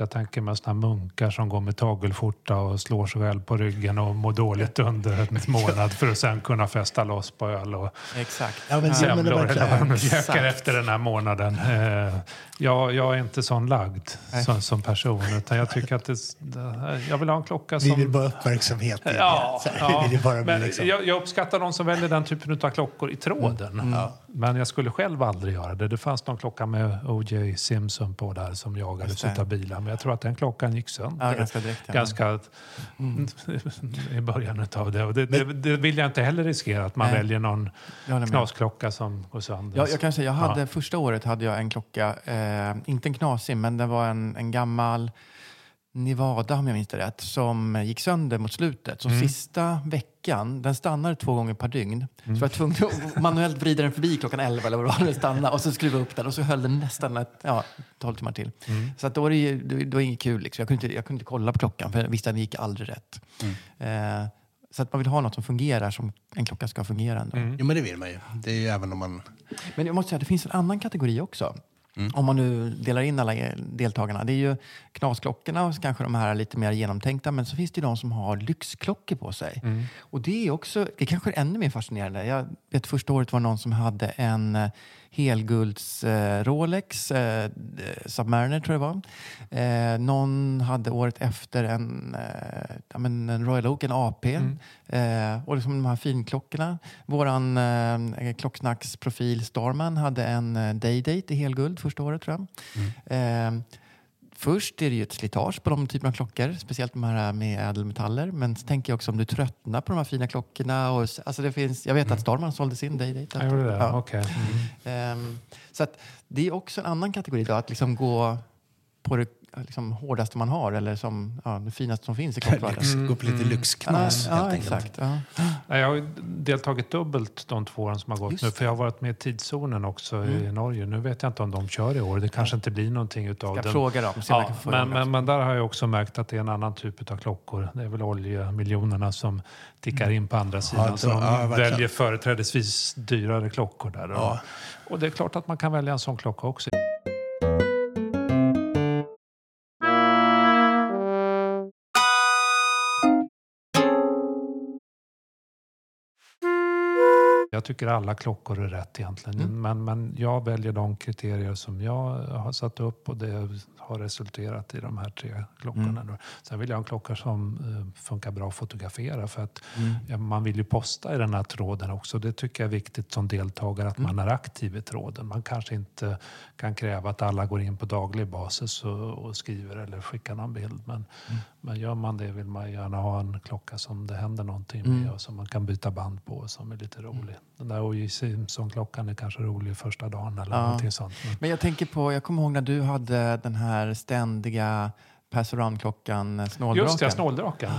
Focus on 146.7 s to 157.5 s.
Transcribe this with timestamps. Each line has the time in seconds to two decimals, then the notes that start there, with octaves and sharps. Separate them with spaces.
146.73 D#5
147.06 C5
147.41 E2
147.60 B4
147.96 A3
148.14 C#4
148.29 C3
148.55 D#4
148.75 D3
149.83 A#2 A#3 E4
150.90 G3
151.95 B4 F#5 B5 D#6 F#6
153.03 C4 D#4 F5
153.74 C4 C#4 G#4 A4
156.42 F4
156.96 B4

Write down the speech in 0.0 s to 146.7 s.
Jag tänker mig sådana munkar som går med tagelskjorta och slår sig själv på ryggen och mår dåligt under en månad för att sen kunna festa loss på öl och Exakt. Ja, men- Ja. Ja, men det semlor eller vad de käkar efter den här månaden. Eh, Jag, jag är inte sån lagd som, som person. Utan jag tycker att det, jag vill ha en klocka som... Vi vill bara uppmärksamhet i Ja, ja. bara men liksom... jag, jag uppskattar de som väljer den typen av klockor i tråden. Men jag skulle själv aldrig göra det. Det fanns någon klocka med O.J. Simpson på där som jagades utav bilar. Men jag tror att den klockan gick sönder. Ja, ganska direkt, ja. Ganska i början utav det. Och det, det. Det vill jag inte heller riskera, att man Nej. väljer någon knasklocka som går sönder. Ja, jag kan säga, jag hade, första året hade jag en klocka, eh, inte en knasig, men det var en, en gammal Nevada, om jag minns det rätt, som gick sönder mot slutet. Så sista veckan, den stannade två gånger per dygn. Så jag var tvungen att manuellt vrida den förbi klockan 11 eller vad det var, den stannade, och så skruva upp den och så höll den nästan ett, ja, 12 timmar till. Så att då var det, ju- det, det var inget kul. Liksom. Jag, kunde inte, jag kunde inte kolla på klockan, för jag visste att den gick aldrig rätt. Eh, så att man vill ha något som fungerar som en klocka ska fungera ändå. Jo, men det vill man ju. Det är ju även om man... Men jag måste säga att det finns en annan kategori också. Mm. Om man nu delar in alla eh, deltagarna. Det är ju knasklockorna och kanske de här lite mer genomtänkta. Men så finns det ju de som har lyxklockor på sig. Mm. Och det är också, det kanske är ännu mer fascinerande. Jag vet första året var det någon som hade en eh, helgulds eh, Rolex, eh, Submariner tror jag det var. Eh, någon hade året efter en, eh, ja, men en Royal Oak, en AP. Eh, och liksom de här finklockorna. Våran eh, klocksnacksprofil Starman hade en eh, Day-Date i helguld första året tror jag. Eh, Först är det ju ett slitage på de typerna av klockor, speciellt de här med ädelmetaller. Men så tänker jag också om du tröttnar på de här fina klockorna. Och, alltså det finns, jag vet att Starman sålde sin Day-Date. Jag gjorde det? Ja. Okej. Mm. Ehm, så att det är också en annan kategori då, att liksom gå på det liksom, hårdaste man har eller som, ja, det finaste som finns i klockvärlden. Lyx, Gå på lite lyxknas Ja, helt ja, enkelt. exakt. Ja. Jag har ju deltagit dubbelt de två åren som har gått Just nu. För jag har varit med i tidszonen också i Norge. Nu vet jag inte om de kör i år. Det kanske inte blir någonting utav Ska den. fråga dem, Ja, kan få men, men, men där har jag också märkt att det är en annan typ av klockor. Det är väl oljemiljonerna som tickar in på andra sidan. då- så de ja, väljer företrädesvis dyrare klockor där. Ja. Och det är klart att man kan välja en sån klocka också.